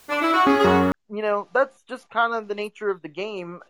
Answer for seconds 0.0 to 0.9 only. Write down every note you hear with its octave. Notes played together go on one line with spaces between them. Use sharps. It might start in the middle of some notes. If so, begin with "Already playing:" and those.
D4
E4
F#4
C#4 G#4
G#4
F#2 F#4